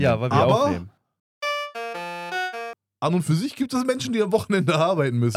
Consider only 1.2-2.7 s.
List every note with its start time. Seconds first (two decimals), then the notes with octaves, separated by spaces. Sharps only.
1.43 D5
1.75 A#3
1.95 F3
2.31 F#4
2.53 A#3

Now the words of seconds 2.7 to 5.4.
An und für sich gibt es Menschen, die am Wochenende arbeiten müssen.